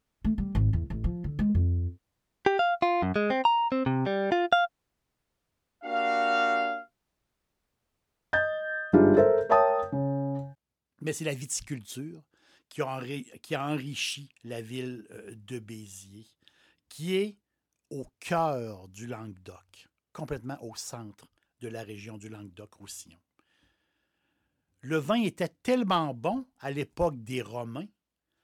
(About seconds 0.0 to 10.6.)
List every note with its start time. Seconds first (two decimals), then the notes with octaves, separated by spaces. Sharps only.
0.25 A3
0.38 G3
0.55 G#1
0.73 E2
0.90 A1
1.04 F3
1.24 D3
1.39 G#3
1.55 F2
2.46 G4
2.59 F5
2.82 F4
3.02 F#2
3.16 G#3
3.30 C4
3.45 A#5
3.72 C4
3.86 C3
4.06 G3
4.32 F4
4.53 F5
5.84 A#3 D4 F#4 G4 F5
8.33 D#5 G6 A6
8.93 G1 G#2 G3 D4 F4 G#4
9.16 A4 A#4 C5 E5
9.49 A#4 C#5 E5 G5 A5 D#6
9.92 C#3